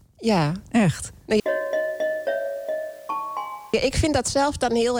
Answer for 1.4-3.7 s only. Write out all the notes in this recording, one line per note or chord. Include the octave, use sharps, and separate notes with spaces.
F#4 C#5 D#5
D#5
D#5
C#5 E5
D#5
A5 C#6
G#5 C6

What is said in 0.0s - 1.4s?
Ja. Echt. Nou